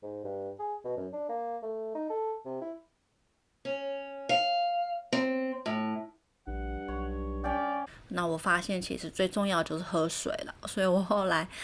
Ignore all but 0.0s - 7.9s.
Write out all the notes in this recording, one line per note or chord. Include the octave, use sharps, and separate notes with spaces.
G#2
G2
G#4
B2
F#2
D4
A#3
A3
D#4
A4
C3
E4
C#4
F5
C4
A2
A#1 G2 F#5
B1 C#5
C#4 D5 F5 G5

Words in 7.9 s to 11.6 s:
那我发现其实最重要就是喝水了。所以我后来